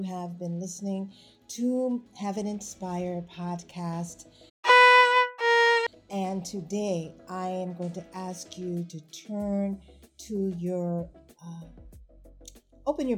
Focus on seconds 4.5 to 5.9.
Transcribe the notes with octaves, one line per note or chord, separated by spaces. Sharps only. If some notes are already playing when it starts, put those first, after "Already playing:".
B4
A#4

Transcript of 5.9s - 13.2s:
And today I am going to ask you to turn to your uh, Open your